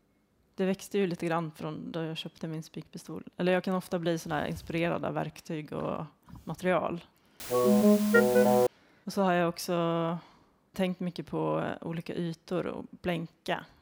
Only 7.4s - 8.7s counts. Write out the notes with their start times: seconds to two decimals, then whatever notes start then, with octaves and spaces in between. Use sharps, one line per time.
7.50 B2 F#4
7.66 G#3
7.82 G#3
7.98 G#3
8.13 B2 A#4
8.29 G#3
8.34 B4
8.44 B2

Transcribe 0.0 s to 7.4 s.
Det växte ju lite grann från då jag köpte min spikpistol. Eller jag kan ofta bli sådär inspirerad av verktyg och material.